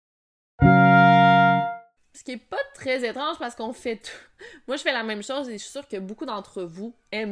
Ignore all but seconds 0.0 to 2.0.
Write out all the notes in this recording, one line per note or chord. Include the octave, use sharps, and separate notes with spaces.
C#3 F#3 A#4 F5